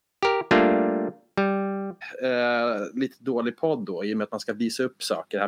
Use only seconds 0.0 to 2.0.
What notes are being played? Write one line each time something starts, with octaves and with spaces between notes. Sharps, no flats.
G4 A#4
G3 A3 A#3 D4 F4
G3